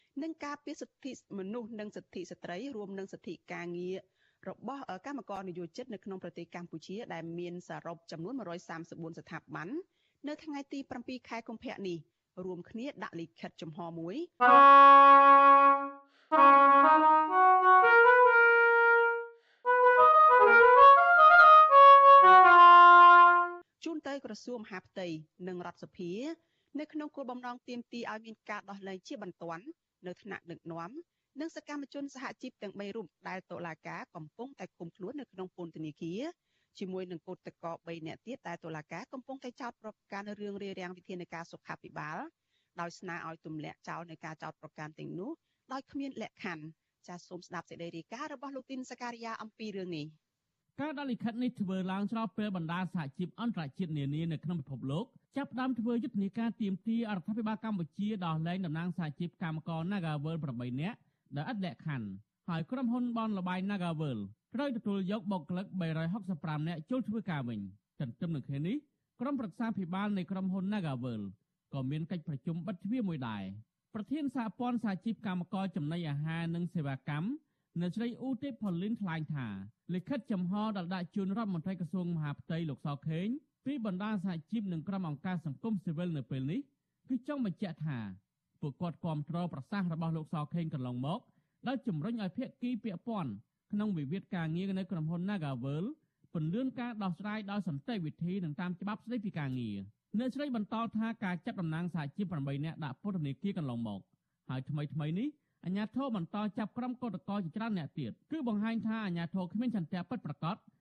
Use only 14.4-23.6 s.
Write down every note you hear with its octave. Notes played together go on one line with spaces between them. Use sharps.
B3
C#4
D#4
C#4
C#4
C#4
D#4
D#4
F#4
F#4
A#4
B4
A#4
B4
B4
D#5
D#5
B4
G#4
A#4
B4
C#5
F5
D#5
F5
D#5
C#5
C#5
F#4
F4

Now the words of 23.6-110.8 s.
ជូនទៅក្រសួងមហាផ្ទៃនិងរដ្ឋសភានៅក្នុងគោលបំណងទាមទារឲ្យមានការដោះលែងជាបន្ទាន់នៅថ្នាក់ដឹកនាំ និងសកម្មជនសហជីពទាំង3រូបដែលតុលាការកំពុងតែឃុំខ្លួននៅក្នុងពន្ធនាគារ ជាមួយនឹងកូតកោ3នាក់ទៀតដែលតុលាការកំពុងតែចោទប្រកាន់រឿងរារាំងវិធានការសុខាភិបាល ដោយស្នើឲ្យទម្លាក់ចោលនៃការចោទប្រកាន់ទាំងនោះដោយគ្មានលក្ខខណ្ឌចាសសូមស្ដាប់សេចក្តីរាយការណ៍របស់លោកទីនសការីយ៉ាអំពីរឿងនេះការដាក់លិខិតនេះធ្វើឡើងស្របពេលបណ្ដាសហជីពអន្តរជាតិនានានៅក្នុងពិភពលោក ចាប់ផ្ដើមធ្វើយុទ្ធនាការទាមទាររដ្ឋាភិបាលកម្ពុជាដោះលែងតំណាងសហជីពកម្មករ Nagawal 8នាក់ ដែលឥតលក្ខខណ្ឌ ហើយក្រុមហ៊ុនបនលបាយ Nagawal ត្រូវទទួលយកបុគ្គលិក 365នាក់ចូលធ្វើការវិញ ទន្ទឹមនឹងគ្នានេះ ក្រុមប្រឹក្សាភិបាលនៃក្រុមហ៊ុន Nagawal ក៏មានកិច្ចប្រជុំបិទទ្វារមួយដែរប្រធានសហព័ន្ធសហជីពកម្មករចំណីអាហារនិងសេវាកម្មនៅស្រីអ៊ូទេផលីនថ្លែងថាលិខិតចំហដែលដាក់ជូនរដ្ឋមន្ត្រីក្រសួងមហាផ្ទៃលោកសខេងពីបណ្ដាសហជីពនិងក្រុមអង្គការសង្គមស៊ីវិលនៅពេលនេះគឺចង់បញ្ជាក់ថាពួកគាត់គ្រប់គ្រងប្រសាសន៍របស់លោកសខេងកន្លងមកដែលជំរុញឲ្យភាគីពាក់ព័ន្ធ ក្នុងវិវាទការងារនៅក្រុមហ៊ុន Nagavel ពន្លឿនការដោះស្រាយដោយសន្តិវិធីនិងតាមច្បាប់ស្តីពីការងារ អ្នកស្រីបន្តថាការចាប់តំណាងសហជីព8នាក់ដាក់ពន្ធនាគារកន្លងមក ហើយថ្មីថ្មីនេះអាញាធរបន្តចាប់ក្រុមកោតក្រជាច្រើនអ្នកទៀតគឺបង្ហាញថាអាញាធរគ្មានចន្ទៈពិតប្រាកដ